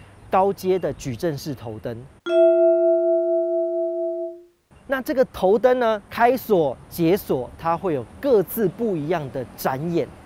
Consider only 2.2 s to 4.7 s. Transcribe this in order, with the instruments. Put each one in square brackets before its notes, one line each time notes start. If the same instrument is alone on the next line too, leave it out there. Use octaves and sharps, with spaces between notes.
[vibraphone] F4 E5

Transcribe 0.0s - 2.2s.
高阶的矩阵式头灯。